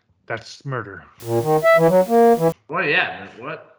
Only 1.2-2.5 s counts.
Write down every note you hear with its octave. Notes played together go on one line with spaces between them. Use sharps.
A#2
D#3
E5
E3
F#3
A#3
E3